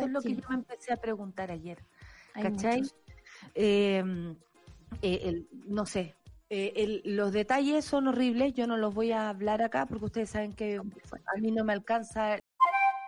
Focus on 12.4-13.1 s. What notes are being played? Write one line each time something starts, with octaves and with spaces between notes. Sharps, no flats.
C6
F5
G5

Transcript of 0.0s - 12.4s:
es lo que yo me empecé a preguntar ayer. ¿Cachai? muchos. Eh, eh, el- no sé. Eh, el- los detalles son horribles, yo no los voy a hablar acá porque ustedes saben que a mí no me alcanza